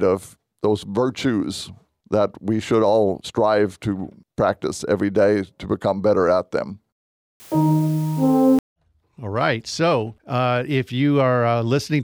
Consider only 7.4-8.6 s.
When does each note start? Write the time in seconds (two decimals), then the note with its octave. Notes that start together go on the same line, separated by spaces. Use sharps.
7.52 D#3 D#4
8.18 C4 A4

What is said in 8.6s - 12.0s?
All right. So, uh, if you are uh, listening